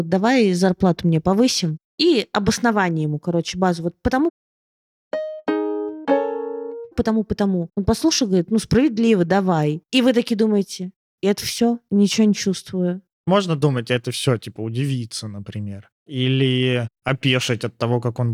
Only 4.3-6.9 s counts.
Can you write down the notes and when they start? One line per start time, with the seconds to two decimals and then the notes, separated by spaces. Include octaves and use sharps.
5.13 D#5
5.48 D#4 G#4
6.08 C#4 A4 A#4 C#5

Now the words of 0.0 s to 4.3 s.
давай зарплату мне повысим. И обоснование ему, короче, базу. Вот потому,